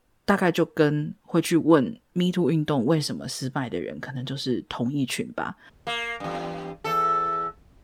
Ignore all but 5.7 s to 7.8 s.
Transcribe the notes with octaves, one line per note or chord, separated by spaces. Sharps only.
A#3
E2 G2
E2 A4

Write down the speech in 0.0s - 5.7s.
大概就跟会去问 Me Too 运动为什么失败的人，可能就是同一群吧。